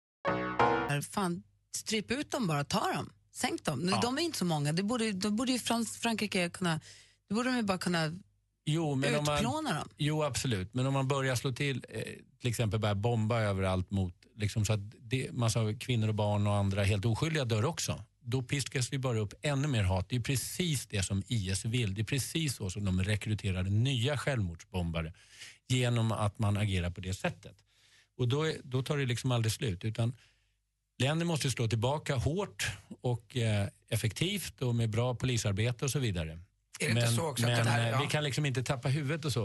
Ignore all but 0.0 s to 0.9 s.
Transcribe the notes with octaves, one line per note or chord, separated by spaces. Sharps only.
B1 C#5
C2 A2 B3 A#4 G#5 C6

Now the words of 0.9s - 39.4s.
här, fan, stryp ut dem bara, ta dem, sänk dem. Ja. De är inte så många, det borde, då borde ju Frans, Frankrike kunna, då borde de ju bara kunna Jo, men om utplåna man, dem. Jo, absolut. Men om man börjar slå till, eh, till exempel börja bomba överallt mot, liksom så att det, massa kvinnor och barn och andra helt oskyldiga dör också. Då piskas det bara upp ännu mer hat. Det är precis det som IS vill. Det är precis så som de rekryterar nya självmordsbombare genom att man agerar på det sättet. Och då, då tar det liksom aldrig slut. Utan länder måste slå tillbaka hårt och eh, effektivt och med bra polisarbete och så vidare. Är det inte men så också men här- eh, ja. vi kan liksom inte tappa huvudet och så.